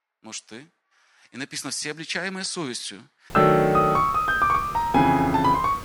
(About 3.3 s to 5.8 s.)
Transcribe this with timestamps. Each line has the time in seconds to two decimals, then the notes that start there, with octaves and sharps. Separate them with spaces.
3.35 D#3 F#3 A3 D4 E6
3.75 D#6
3.95 C#6
4.14 D#6
4.28 G6
4.42 D6
4.50 C#6
4.55 D6
4.75 A#5
4.94 F2 C#3 E3 G#5
5.34 A5
5.44 B5
5.54 C6
5.64 C#6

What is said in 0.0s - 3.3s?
Может, ты? И написано, все обличаемые совестью.